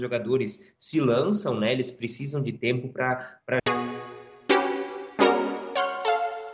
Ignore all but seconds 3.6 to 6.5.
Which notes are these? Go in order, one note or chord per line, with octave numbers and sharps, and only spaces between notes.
B2 F#4 G#4
C#4 F#4 G4 B4
G#3 B3 C#4 F#4 A#4 D5
C#5 F#5 C6 F6 G6 C#7
A4 F5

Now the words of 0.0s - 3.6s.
jogadores se lançam, né? Eles precisam de tempo para